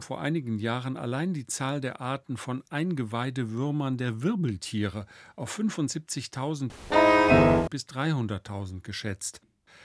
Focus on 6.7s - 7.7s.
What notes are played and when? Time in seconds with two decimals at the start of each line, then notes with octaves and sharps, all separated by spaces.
6.91 G#2 D#4 E4
7.28 G1 E2 E5 D#7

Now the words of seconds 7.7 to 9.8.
bis 300.000 geschätzt.